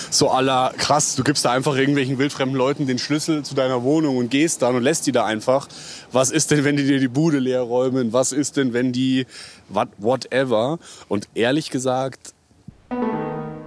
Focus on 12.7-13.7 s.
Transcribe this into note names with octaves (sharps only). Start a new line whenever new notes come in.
B3
A3
D#3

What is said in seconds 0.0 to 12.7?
So aller krass, du gibst da einfach irgendwelchen wildfremden Leuten den Schlüssel zu deiner Wohnung und gehst dann und lässt die da einfach. Was ist denn, wenn die dir die Bude leer räumen? Was ist denn, wenn die what, whatever? Und ehrlich gesagt,